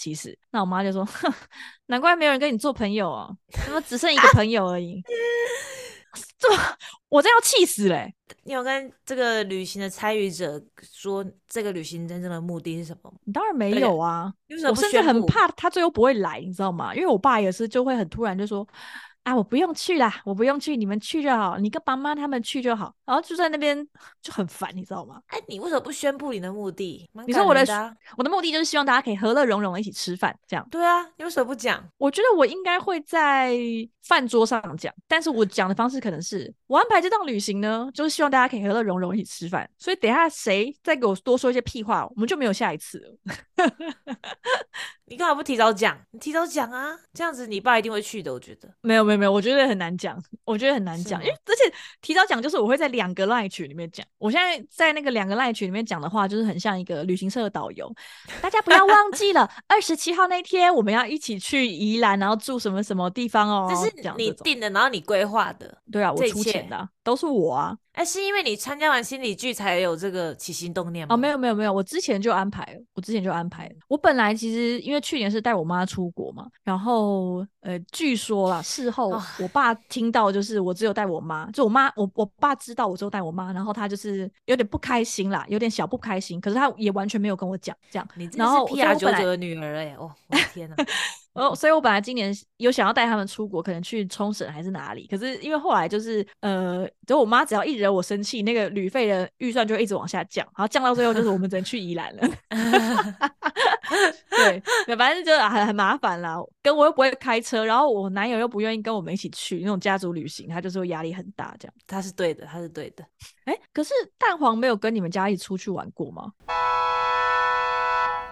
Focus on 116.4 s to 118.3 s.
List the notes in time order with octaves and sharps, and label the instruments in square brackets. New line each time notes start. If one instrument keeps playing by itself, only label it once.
[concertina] B4 E5 F#5 G#5 A5 C#6